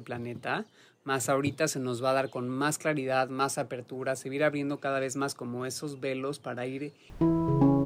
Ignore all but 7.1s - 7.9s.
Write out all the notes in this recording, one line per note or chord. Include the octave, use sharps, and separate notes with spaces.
E3 E4
C#3
C#4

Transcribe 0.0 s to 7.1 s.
planeta, más ahorita se nos va a dar con más claridad, más apertura, seguir abriendo cada vez más como esos velos para ir